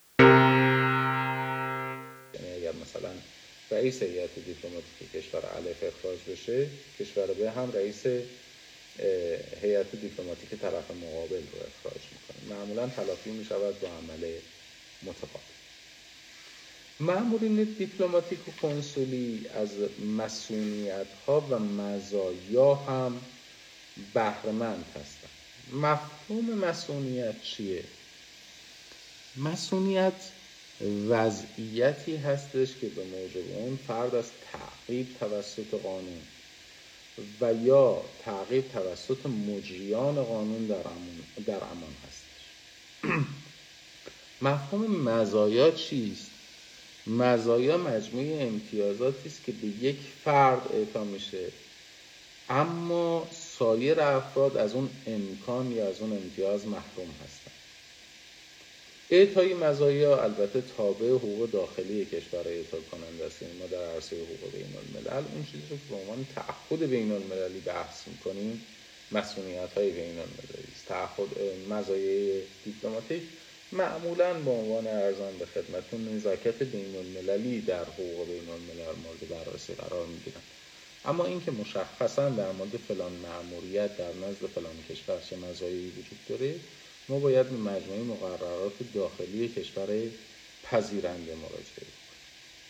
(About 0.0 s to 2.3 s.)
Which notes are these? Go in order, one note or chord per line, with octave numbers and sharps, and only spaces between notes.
C3 A#4 C#7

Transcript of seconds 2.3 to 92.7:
یعنی اگر مثلا رئیس هیئت دیپلماتیک کشور الف اخراج بشه کشور ب هم رئیس هیئت دیپلماتیک طرف مقابل رو اخراج می‌کنه. معمولا تلافی می‌شود با عمل متقابل. معمولین دیپلماتیک و کنسولی از مسئولیت ها و مزایا هم بهرمند هستند مفهوم مسئولیت چیه؟ مسئولیت وضعیتی هستش که به موجب اون فرد از تعقیب توسط قانون و یا تعقیب توسط مجریان قانون در امان, در هستش. مفهوم مزایا چیست؟ مزایا مجموعه امتیازاتی است که به یک فرد اعطا میشه. اما سایر افراد از اون امکان یا از اون امتیاز محروم هستند اعطای مزایا البته تابع حقوق داخلی کشور اعطا کننده است. یعنی ما در عرصه حقوق بین الملل اون چیزی که به عنوان تعهد بین المللی بحث می‌کنیم. مسئولیت های بین المللی است. تعهد مزایای دیپلماتیک معمولا به عنوان ارزان به خدمتون نزاکت بین المللی در حقوق بین الملل مورد بررسی قرار می‌گیرن اما اینکه مشخصا در مورد فلان معموریت در نزد فلان کشور چه مزایایی وجود داره ما باید به مجموعه مقررات داخلی کشور پذیرنده مراجعه